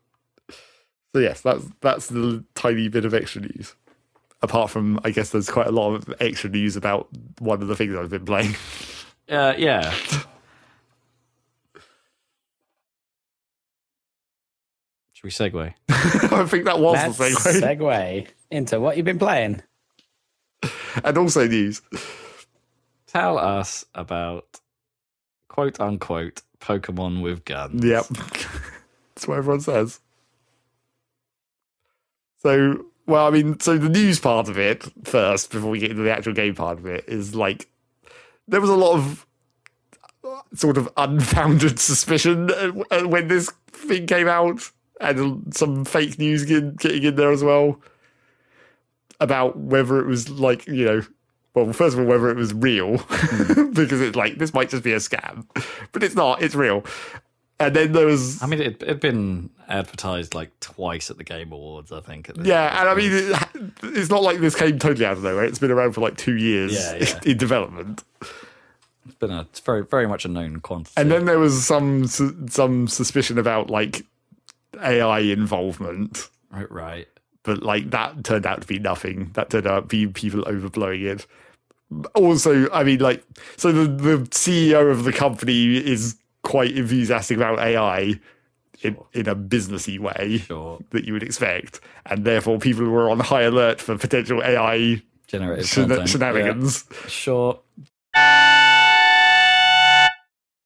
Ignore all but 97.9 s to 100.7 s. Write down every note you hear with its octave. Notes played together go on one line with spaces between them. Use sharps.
F#5 A5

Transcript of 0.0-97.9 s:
So yes, that's that's the tiny bit of extra news. Apart from, I guess there's quite a lot of extra news about one of the things I've been playing. Uh, yeah. Should we segue? I think that was Let's the segue. segue into what you've been playing. and also news. Tell us about quote unquote Pokemon with guns. Yep, that's what everyone says. So, well, I mean, so the news part of it first, before we get into the actual game part of it, is like there was a lot of uh, sort of unfounded suspicion uh, uh, when this thing came out, and some fake news getting in there as well about whether it was like you know. Well, first of all, whether it was real, because it's like this might just be a scam, but it's not. It's real. And then there was I mean, it had been advertised like twice at the Game Awards, I think. Yeah, and I mean, it, it's not like this came totally out of nowhere. It's been around for like two years Yeah, yeah. in development. It's been a it's very very much a known quantity. And then there was some some suspicion about like AI involvement, right, right. but like that turned out to be nothing. That turned out to be people overblowing it. Also, I mean, like, so the the CEO of the company is quite enthusiastic about AI. In, in a businessy way Sure. that you would expect, and therefore people were on high alert for potential AI Generative shena- shenanigans. Yeah. Sure.